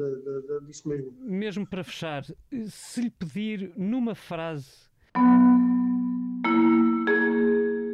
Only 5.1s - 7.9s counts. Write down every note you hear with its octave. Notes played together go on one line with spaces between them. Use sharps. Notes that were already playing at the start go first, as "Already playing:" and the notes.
F#3 B3
A#3 E4
A#3 G#4